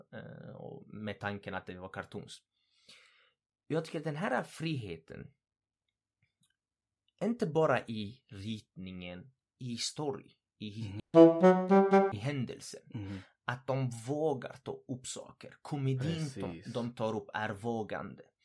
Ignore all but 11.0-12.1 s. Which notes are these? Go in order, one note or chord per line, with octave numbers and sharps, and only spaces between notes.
E3
F#3
G3
G3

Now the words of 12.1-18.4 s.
i händelsen. Mhm. Att de vågar ta upp saker. Komedin de, de tar upp är vågande.